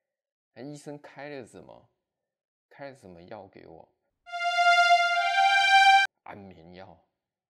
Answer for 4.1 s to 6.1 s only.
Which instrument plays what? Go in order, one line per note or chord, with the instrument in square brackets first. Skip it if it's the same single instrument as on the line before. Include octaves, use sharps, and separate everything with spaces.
[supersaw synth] F5
G5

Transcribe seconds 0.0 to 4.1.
那医生开了什么？开了什么药给我？